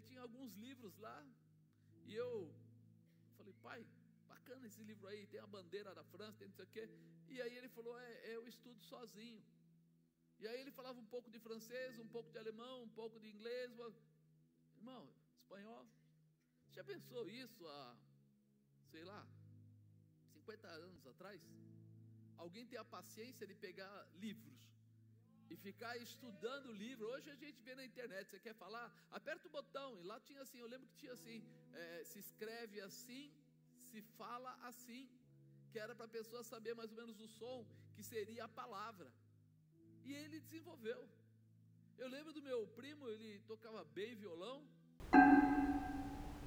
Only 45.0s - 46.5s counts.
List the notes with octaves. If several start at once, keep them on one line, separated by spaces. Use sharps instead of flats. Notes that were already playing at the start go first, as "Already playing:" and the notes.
C#4 D4 F#5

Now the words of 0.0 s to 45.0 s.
tinha alguns livros lá. E eu falei, pai, bacana esse livro aí, tem a bandeira da França, tem não sei o quê. E aí ele falou, é, eu estudo sozinho. E aí ele falava um pouco de francês, um pouco de alemão, um pouco de inglês. Irmão, espanhol. Já pensou isso há, sei lá, 50 anos atrás? Alguém tem a paciência de pegar livros e ficar estudando o livro. Hoje a gente vê na internet, você quer falar? Aperta o botão. E lá tinha assim, eu lembro que tinha assim: é, se escreve assim, se fala assim. Que era para a pessoa saber mais ou menos o som que seria a palavra. E ele desenvolveu. Eu lembro do meu primo, ele tocava bem violão.